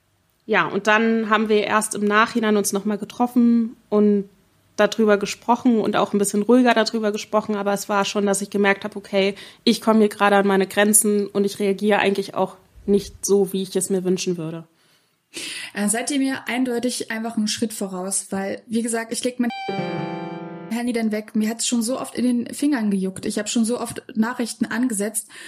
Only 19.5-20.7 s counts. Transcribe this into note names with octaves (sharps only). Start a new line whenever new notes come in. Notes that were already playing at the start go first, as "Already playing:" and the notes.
Already playing: G5
G3
F3
E3
F3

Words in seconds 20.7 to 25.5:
Handy dann weg. Mir hat es schon so oft in den Fingern gejuckt. Ich habe schon so oft Nachrichten angesetzt